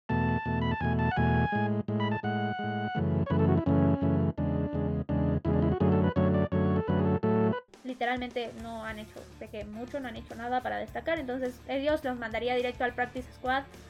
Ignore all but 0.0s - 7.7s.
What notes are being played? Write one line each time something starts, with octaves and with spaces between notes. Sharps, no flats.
E2 B2 A3 A5
E2 B2 A3
B5
A5
E2 B2 A3 G#5
A5
F#5
E2 B2 A3 G#5
A2 G#3
A2 G#3
B5
A5
A2 G#3 F#5
A2 G#3
F#2 C#3 E3 A3
C#5
F#2 C#3 E3 A3 B4
A4
F#4
E4
F#2 C#3 E3 A3 C#4
F#2 C#3 E3 A3
E2 C#3 G#3 D4
E2 C#3 G#3
E2 C#3 G#3 D4
E2 C#3 G#3 E4
D4
E4
F#4
F#2 D3 F#3 A3 G#4
A4
B4
F#2 D3 F#3 A3 C#5
D5
F#2 D3 F#3 A3 C#5
A4
F#2 D3 F#3 A3 B4
G#4
A4
A2 F#3 A3 A4
B4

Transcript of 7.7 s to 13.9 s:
Literalmente no han hecho, de que mucho, no han hecho nada para destacar, entonces ellos los mandaría directo al Practice Squad